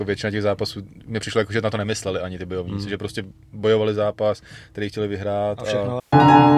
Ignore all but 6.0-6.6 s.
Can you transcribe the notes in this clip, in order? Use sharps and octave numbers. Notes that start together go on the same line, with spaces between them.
D3 G#5
A#5
D3 G#5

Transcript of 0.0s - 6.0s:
většina těch zápasů mě přišlo jako, že na to nemysleli ani ty bojovníci, hmm. že prostě bojovali zápas, který chtěli vyhrát. A všechno a...